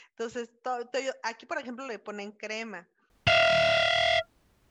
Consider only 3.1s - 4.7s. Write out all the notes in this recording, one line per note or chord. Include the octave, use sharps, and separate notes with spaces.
E5 F5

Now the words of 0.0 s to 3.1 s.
Entonces, aquí, por ejemplo, le ponen crema